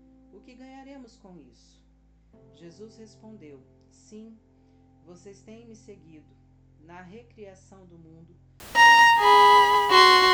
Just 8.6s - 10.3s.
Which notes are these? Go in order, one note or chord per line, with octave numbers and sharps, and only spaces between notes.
A#5
G#4 B5
F#4 C6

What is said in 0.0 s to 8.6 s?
O que ganharemos com isso? Jesus respondeu: Sim, vocês têm me seguido na recriação do mundo,